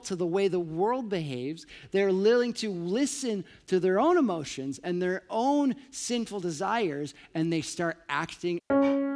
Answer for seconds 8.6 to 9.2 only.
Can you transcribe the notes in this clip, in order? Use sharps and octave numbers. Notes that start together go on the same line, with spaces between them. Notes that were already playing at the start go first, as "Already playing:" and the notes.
C#4